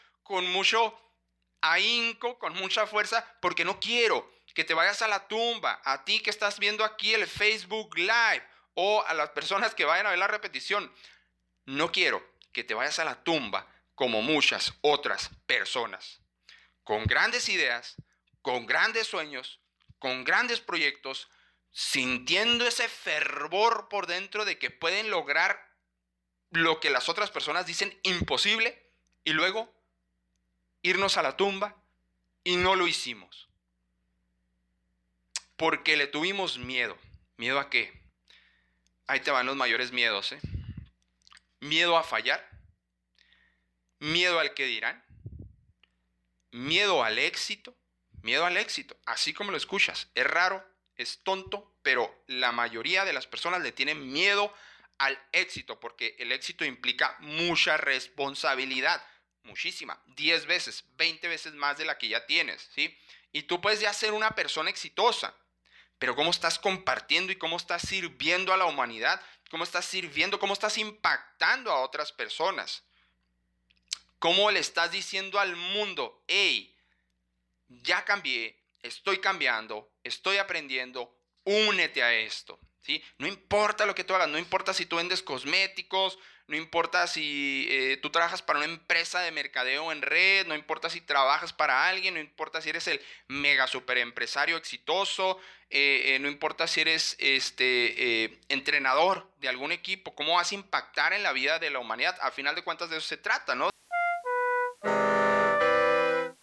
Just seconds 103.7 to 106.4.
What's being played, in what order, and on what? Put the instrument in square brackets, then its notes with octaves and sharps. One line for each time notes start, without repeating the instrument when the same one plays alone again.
[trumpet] F5
B4
[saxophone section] C3 E3 G#3 [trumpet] D5
[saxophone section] E3 C4 B4